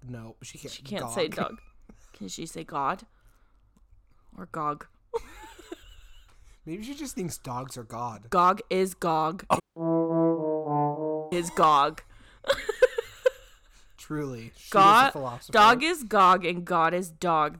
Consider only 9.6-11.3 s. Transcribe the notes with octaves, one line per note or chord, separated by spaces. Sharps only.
E3
E3
D#3
D3
D#3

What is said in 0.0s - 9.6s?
No, she can't. She can't say dog. Can she say God? Or Gog? Maybe she just thinks dogs are God. Gog is Gog oh.